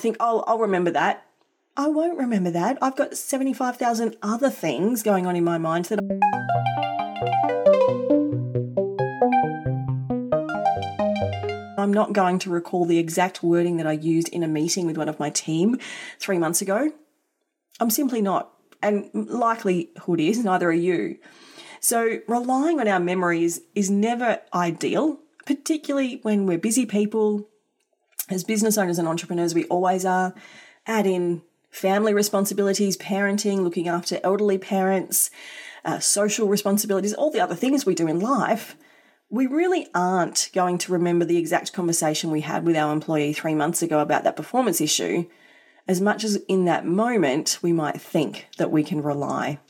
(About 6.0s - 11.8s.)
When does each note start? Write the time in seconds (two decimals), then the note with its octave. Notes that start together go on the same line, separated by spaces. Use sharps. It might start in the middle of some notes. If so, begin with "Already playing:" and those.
Already playing: G3
6.10 G3
6.22 G#5
6.33 B2 G5
6.49 F5
6.55 B2
6.66 G5
6.77 D4
6.83 F5
6.99 G#3 G5
7.16 F5
7.22 B2
7.27 F5
7.32 G5
7.43 D4
7.49 B4
7.66 G3 D5
7.73 C5
7.81 B4
7.88 B2 C5
8.10 D4
8.32 B2
8.55 B2
8.77 G3
8.99 C3 G#5
9.22 B3
9.32 G5
9.43 D#3
9.66 C3
9.88 C3
10.10 B3
10.32 D#3 D#5
10.49 F5
10.54 G#3
10.65 G5
10.76 G2
10.82 G5
10.99 G#3 D#5
11.16 G5
11.21 G2
11.33 F5
11.43 G#3
11.49 F5